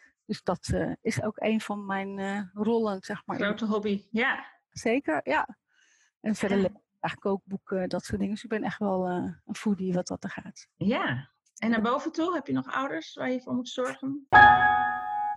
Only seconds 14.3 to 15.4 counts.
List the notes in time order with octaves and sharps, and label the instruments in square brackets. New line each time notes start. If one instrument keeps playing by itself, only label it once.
[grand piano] F#5 G#5 D#6 G#6 A6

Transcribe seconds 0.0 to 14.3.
Dus dat uh, is ook een van mijn uh, rollen, zeg maar. Grote hobby, ja. Zeker, ja. En verder ja. Eigenlijk kookboeken, dat soort dingen. Dus ik ben echt wel uh, een foodie wat dat er gaat. Ja. En naar boven toe, heb je nog ouders waar je voor moet zorgen?